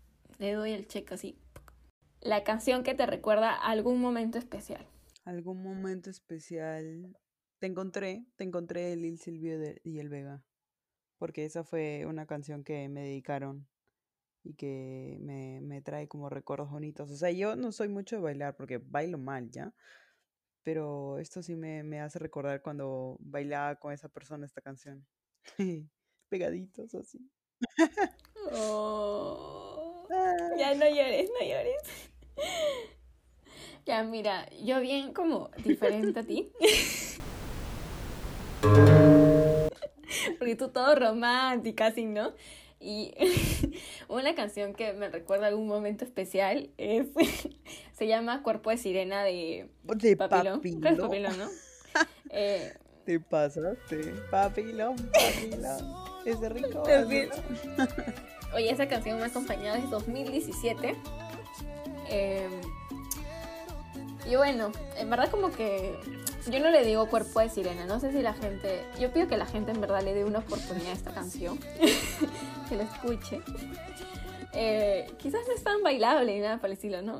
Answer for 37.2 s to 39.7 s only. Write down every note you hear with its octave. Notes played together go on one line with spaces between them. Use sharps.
G#2
D3
D#3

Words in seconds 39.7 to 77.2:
Porque tú todo romántica, así, ¿no? Y una canción que me recuerda algún momento especial es. se llama Cuerpo de Sirena de. De Papilón. Papilón, ¿no? eh, Te pasaste. Papilón, papilón. Es rico. Oye, esa canción me ha acompañado desde 2017. Em, y bueno, en verdad como que yo no le digo cuerpo de sirena, no sé si la gente, yo pido que la gente en verdad le dé una oportunidad a esta canción, que la escuche. Eh, quizás no es tan bailable ni nada por el estilo, ¿no?